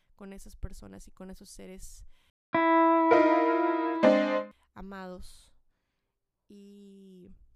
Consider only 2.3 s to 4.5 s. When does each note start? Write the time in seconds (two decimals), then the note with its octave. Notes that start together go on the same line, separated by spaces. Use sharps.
2.55 E4
3.11 D#4 F4 A#4
4.03 G#3 C4 D4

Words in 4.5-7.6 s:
amados. Y